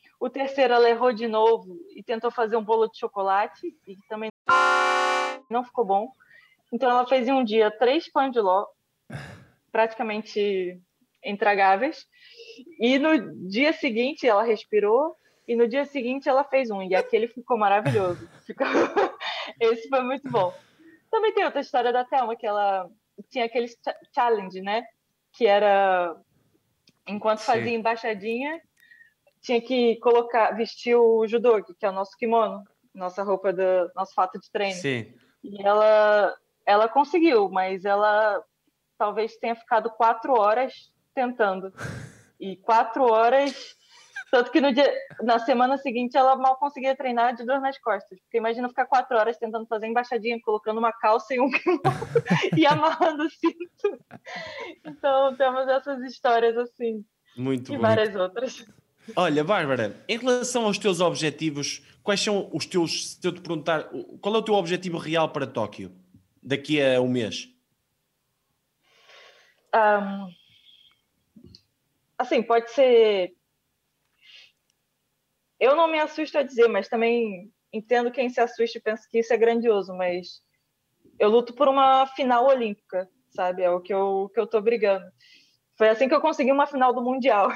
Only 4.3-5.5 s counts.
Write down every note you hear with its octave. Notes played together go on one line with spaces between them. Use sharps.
C4 D4 F#4 G#4 C6 F6